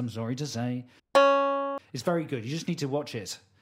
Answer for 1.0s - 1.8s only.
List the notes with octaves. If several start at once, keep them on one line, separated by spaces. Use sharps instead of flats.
C#4